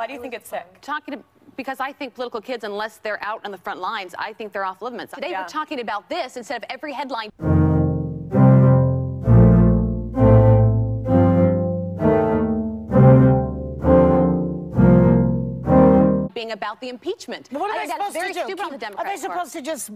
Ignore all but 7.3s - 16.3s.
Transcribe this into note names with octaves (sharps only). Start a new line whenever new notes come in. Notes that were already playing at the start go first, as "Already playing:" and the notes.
F1 F2 D#3
F2 C3 G3 C4
A#1 A#2 F3 A3
A#1 A2 A3 C4
G2 F3 C4
D#2 D#3 A3
D2 C3 G3 C4
D#2 D3 F3 C4
C2 A#2 F3 A#3
D#2 D#3 G3 C4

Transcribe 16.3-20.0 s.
being about the impeachment. What are I they think that's supposed very to do? stupid on the Keep- Are they supposed to just